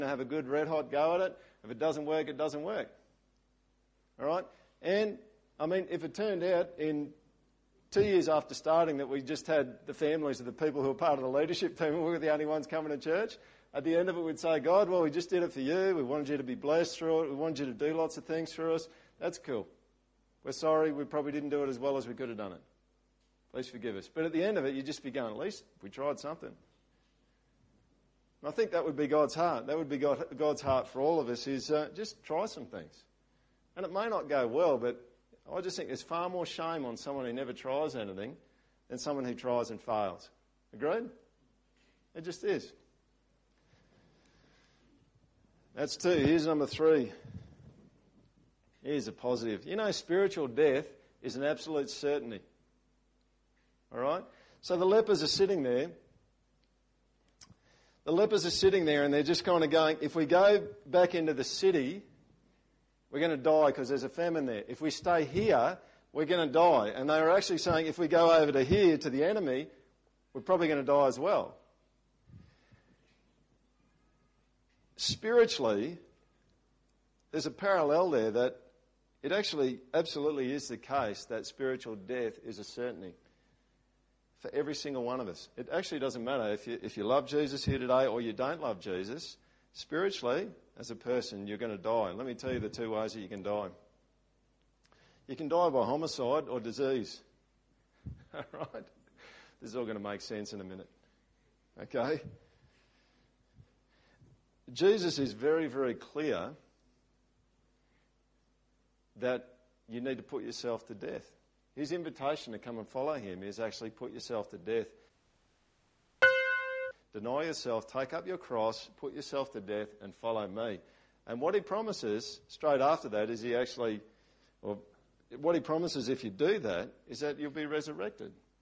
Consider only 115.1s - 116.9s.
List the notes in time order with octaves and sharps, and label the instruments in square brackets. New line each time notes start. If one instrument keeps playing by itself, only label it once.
[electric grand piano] C5 F#6 C7